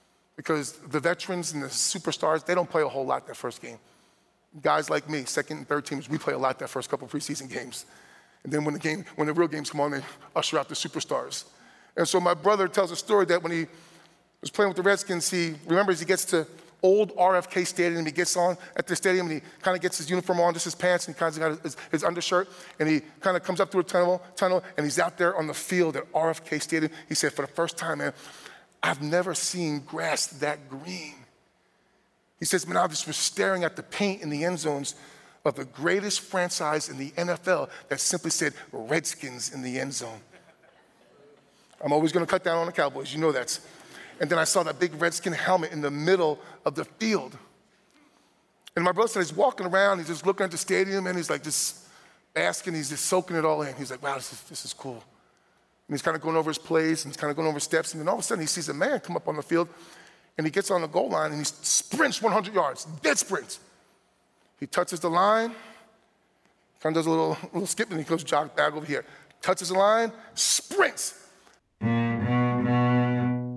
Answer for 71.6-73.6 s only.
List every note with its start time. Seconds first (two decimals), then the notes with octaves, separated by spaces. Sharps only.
71.82 A#2
72.22 B2
72.63 B2